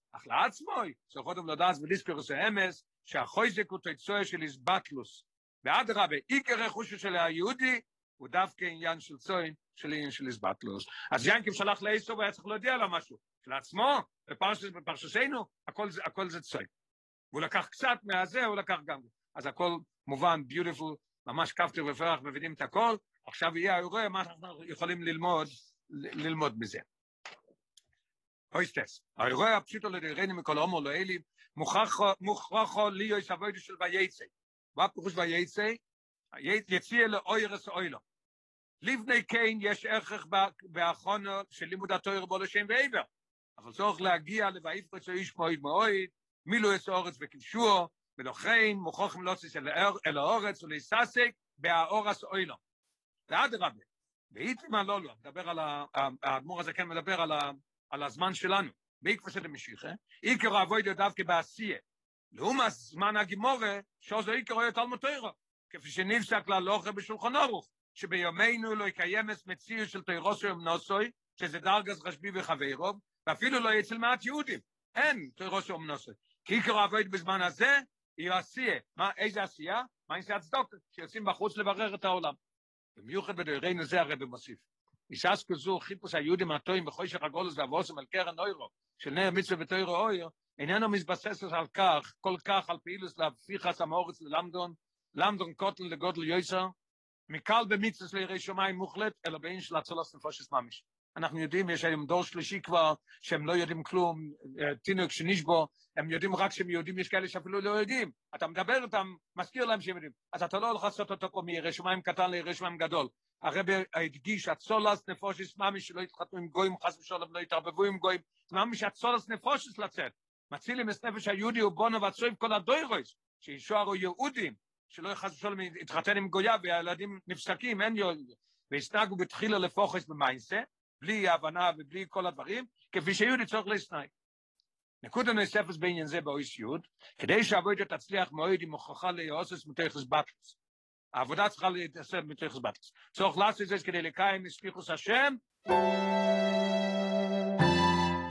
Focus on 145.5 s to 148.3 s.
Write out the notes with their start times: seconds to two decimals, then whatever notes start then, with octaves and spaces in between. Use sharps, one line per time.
145.68 G3 F#4 C5 E5 A5
147.59 F2 C4 A5 B5 A6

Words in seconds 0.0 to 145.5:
אך לעצמוי, זה קודם לדעת בדיסקורוס האמס, שהחויזק הוא תצועה של איזבטלוס. ואדרבה, עיקר רכושו של היהודי, הוא דווקא עניין של צוין, של עניין של איזבטלוס. אז ינקים שלח לאיסוב, היה צריך להודיע לו משהו. של עצמו, בפרשתנו, הכל, זה, הכל זה צוין. והוא לקח קצת מהזה, הוא לקח גם. אז הכל מובן, ביוטיפול, ממש כפתר ופרח, מבינים את הכל, עכשיו יהיה האירוע, מה אנחנו יכולים ללמוד, ללמוד מזה. אויסטס, האירוע הפשוטו לדיירנו מכל הומו לאלי, מוכרחו לי יש אבוידו של וייצא. מה פירוש וייצא? יציע לאוירס אוילו. לפני כן יש ערך באחרונו של לימוד התויר בו לשם ועבר. אבל צורך להגיע לבעיף פרצו איש מועד מועד, מילו את האורץ וקידשו, ולכן מוכרחים להוסיס אל האורץ ולהססק באורס אוילו. ועד רבה, ואיתי מה לא לא, מדבר על, האדמו"ר הזה כן מדבר על, על הזמן שלנו, בעקבות של המשיחה, עיקר האבוידו דווקא בעשייה, לעומת זמן הגימורה, שעוזו עיקר רואה תלמוד תוירו, כפי שנפסק להלוכה בשולחן ארוך, שביומנו לא יקיימס מציאו של תוירוסו ומנוסוי, שזה דרגס חשבי וחברוב, ואפילו לא אצל מעט יהודים, אין תוירוסו ומנוסוי. כי עיקר האבוידו בזמן הזה, היא עשייה. מה, איזה עשייה? מה עשייה הצדוק? שיוצאים בחוץ לברר את העולם. במיוחד בדוירנו זה הרב מוסיף. איסס כזו חיפוש היהודים הטועים בחוישך הגולוס והבוסם על קרן אוירו, של נר מצווה ותוירו אויר, איננו מתבסס על כך, כל כך על פעילוס להפיכס המאורץ ללמדון, למדון קוטל לגודל יויסר, מקל במצווה לירי שמיים מוחלט, אלא באין של הצולס נפושס ממש. אנחנו יודעים, יש היום דור שלישי כבר, שהם לא יודעים כלום, תינוק שנשבו, הם יודעים רק שהם יהודים, יש כאלה שאפילו לא יודעים. אתה מדבר איתם, מזכיר להם שהם יודעים. אז אתה לא הולך לעשות אותו פה מירא שמיים קטן לירא שמיים גדול. הרב הדגיש, הצולס נפושס ממש שלא יתחתנו עם גויים, חס ושלום, לא יתערבבו עם גויים, ממש הצולס נפושס לצאת. מצילים את נפש היהודי ובונו ועצוים כל הדוירויס, שישוערו יהודים, שלא חס ושלום יתחתן עם גויה והילדים נפסקים, אין יהודים. והסתגו בתחילה לפוחס במיינסה, בלי הבנה ובלי כל הדברים, כפי שיהודי צריך להסנאי. נקודה נוספת בעניין זה באויס יוד, כדי שהעבודה תצליח מאוד עם הוכחה ליאוסס מתייחס בטלס. העבודה צריכה להתעסק מתייחס בטלס. צורך לעשות את זה כדי לקיים מספיחוס השם,